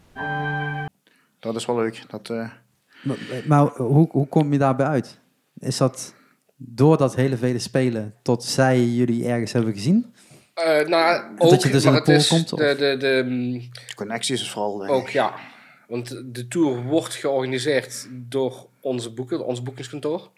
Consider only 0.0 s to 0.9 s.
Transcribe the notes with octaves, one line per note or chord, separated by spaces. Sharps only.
D3 G5